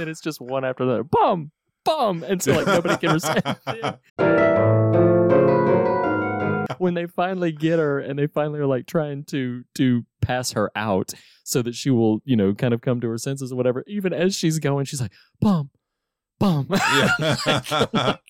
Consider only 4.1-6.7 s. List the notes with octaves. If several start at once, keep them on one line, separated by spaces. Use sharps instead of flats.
E3 G3 A#3 F5
E5
A2
F3 A3
C#3 C5
B4
F#3 A#3 C5
B4
G#2 F5
F#5
D#3 G#3 B3 F5